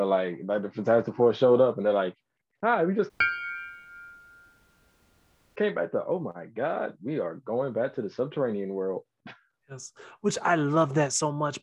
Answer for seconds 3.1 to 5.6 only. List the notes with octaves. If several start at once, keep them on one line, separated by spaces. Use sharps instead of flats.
F6 G6 C#7 D7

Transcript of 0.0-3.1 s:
like like the Fantastic Four showed up and they're like, Hi, we just